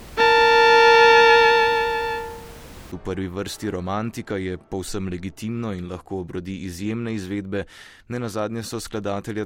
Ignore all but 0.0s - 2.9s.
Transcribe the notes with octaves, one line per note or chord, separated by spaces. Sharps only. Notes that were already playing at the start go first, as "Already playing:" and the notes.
A#4 A5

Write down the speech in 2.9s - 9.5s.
v prvi vrsti romantika, je povsem legitimno in lahko obrodi izjemne izvedbe. Ne na zadnje so skladatelja